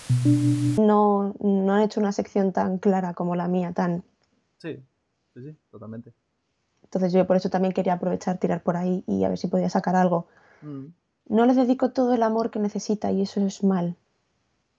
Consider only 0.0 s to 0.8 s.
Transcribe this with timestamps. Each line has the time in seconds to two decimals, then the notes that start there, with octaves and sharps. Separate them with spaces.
0.10 B2
0.25 D4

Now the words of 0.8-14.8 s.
no, no han hecho una sección tan clara como la mía, tan. Sí, sí, sí, totalmente. Entonces yo por eso también quería aprovechar, tirar por ahí y a ver si podía sacar algo. Mm. No le dedico todo el amor que necesita y eso es mal.